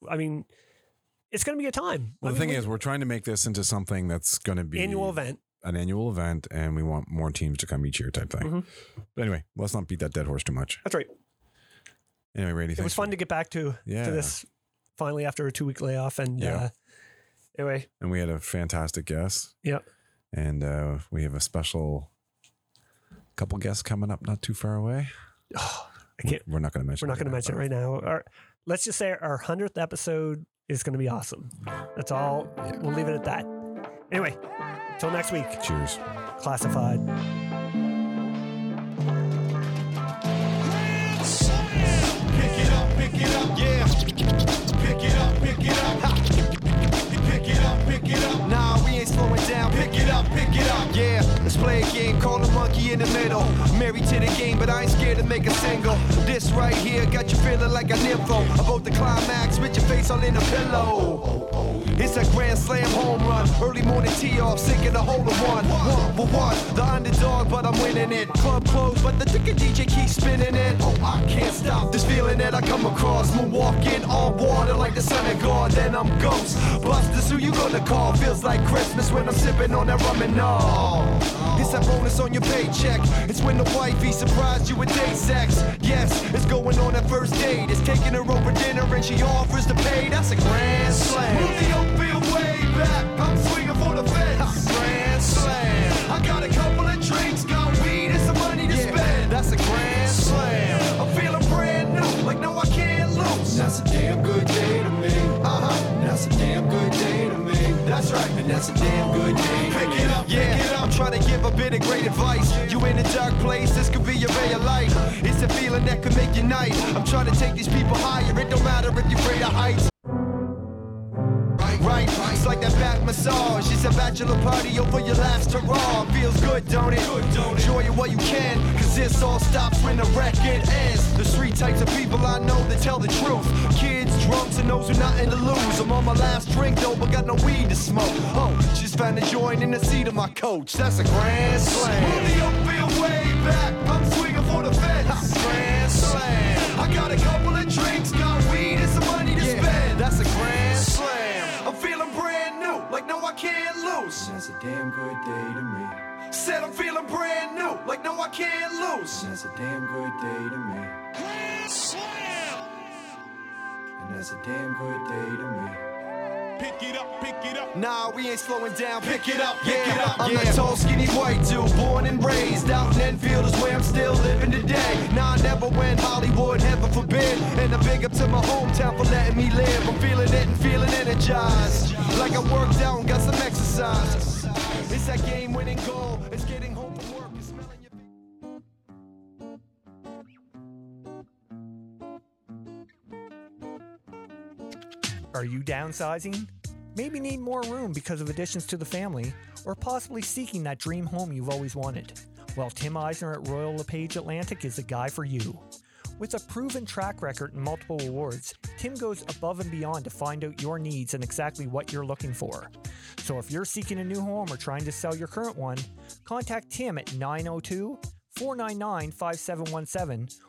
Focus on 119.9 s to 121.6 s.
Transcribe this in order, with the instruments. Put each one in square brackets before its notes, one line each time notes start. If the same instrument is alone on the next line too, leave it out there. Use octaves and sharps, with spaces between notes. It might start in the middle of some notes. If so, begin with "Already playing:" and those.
[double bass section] G1 F#2 C3 B3
A2
A2 C3 G3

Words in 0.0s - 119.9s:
I mean, it's gonna be a time. Well, I the thing mean, is, we're trying to make this into something that's going to be annual event. an annual event, and we want more teams to come each year, type thing. Mm-hmm. But anyway, let's not beat that dead horse too much. That's right. Anyway, Randy, It was fun to get back to Yeah. to this finally after a two week layoff. And Yeah. uh, anyway, and we had a fantastic guest, yeah. and uh, we have a special couple guests coming up not too far away. I can't. We're not going to mention. We're not going to mention it right now. Our, let's just say our hundredth episode is going to be awesome. That's all. We'll leave it at that. Anyway, until next week. Cheers. Classified. Yeah, let's play a game. Call a monkey in the middle. Married to the game, but I ain't scared to make a single. This right here got you feeling like a nympho. About the climax with your face all in a pillow. It's a grand slam home run. Early morning tee off, sinking the hole in one. One for one, the underdog, but I'm winning it. Club closed, but the ticket DJ keeps spinning it. Oh, I can't stop this feeling that I come across. Moonwalking on water like the sun of God. Then I'm ghost. Busters, who you gonna call? Feels like Christmas when I'm sipping on that rum and all. It's that bonus on your paycheck. It's when the wifey surprised you with day sex. Yes, it's going on that first date. It's taking her over dinner and she offers to pay. That's a grand slam. The way back. I'm swinging for the fence. Grand slam. I got a couple of drinks, got weed and some money to spend. That's a grand slam. I'm feeling brand new, like no I can't lose. That's a damn good day to me. Uh huh. That's a damn good day to me. That's right, and that's a damn good day. Pick it up, yeah. Pick it up. I'm trying to give a bit of great advice. You in a dark place, this could be your ray of light. It's a feeling that could make you night. I'm trying to take these people higher. It don't matter if you're of heights,